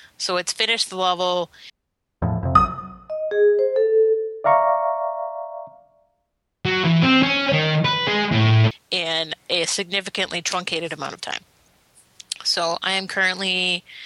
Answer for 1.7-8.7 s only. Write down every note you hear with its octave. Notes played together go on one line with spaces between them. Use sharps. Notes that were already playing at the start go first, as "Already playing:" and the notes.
E2 A2 F3
F2 C3
A#1 F#3 D#6
D#5
G#4
C5
A4
D5 E5 F5 A#5 C#6
F#3
E3
C4
C#4
D#3
B4
G#3
A2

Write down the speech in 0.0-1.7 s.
So it's finished the level